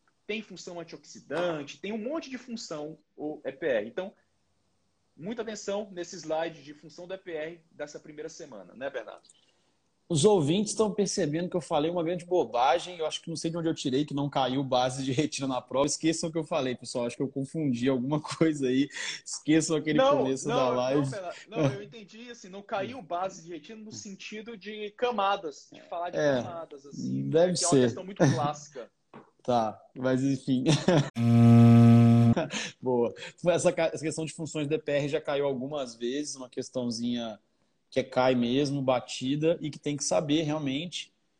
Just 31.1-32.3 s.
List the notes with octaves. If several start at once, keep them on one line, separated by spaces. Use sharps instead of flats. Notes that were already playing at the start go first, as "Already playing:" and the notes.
A#2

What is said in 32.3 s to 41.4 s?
Boa. Essa, essa questão de funções DPR já caiu algumas vezes, uma questãozinha que é cai mesmo, batida, e que tem que saber realmente